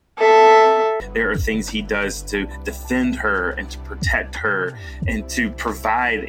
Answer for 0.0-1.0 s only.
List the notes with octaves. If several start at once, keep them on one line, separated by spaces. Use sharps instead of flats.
A4 E5